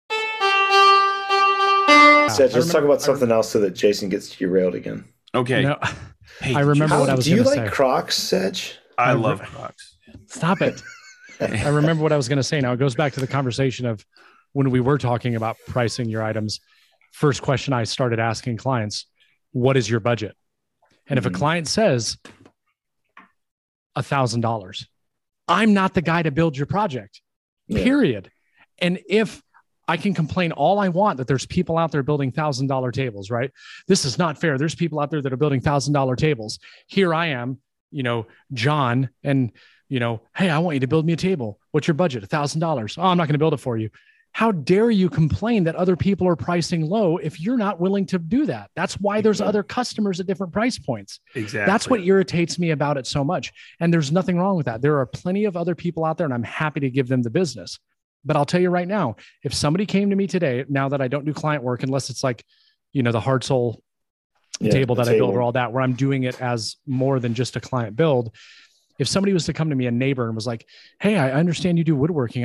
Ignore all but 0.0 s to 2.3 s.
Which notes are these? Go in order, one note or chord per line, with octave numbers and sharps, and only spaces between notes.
A4
G4
G4
G4
G4
D4